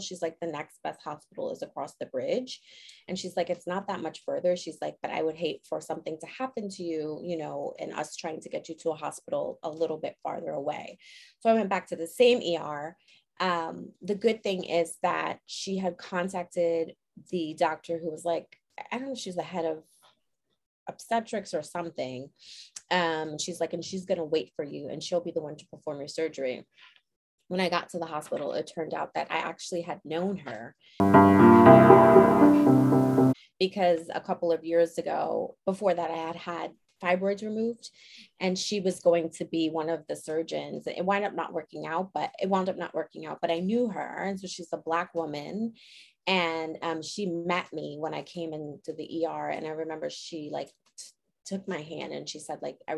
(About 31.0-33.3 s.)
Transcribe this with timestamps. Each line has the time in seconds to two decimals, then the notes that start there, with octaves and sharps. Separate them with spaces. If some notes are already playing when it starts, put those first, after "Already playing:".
Already playing: G2
31.14 G2
31.39 A#2
31.66 C2
31.90 G3
32.16 G3
32.41 D4
32.66 C3
32.92 C3
33.18 C3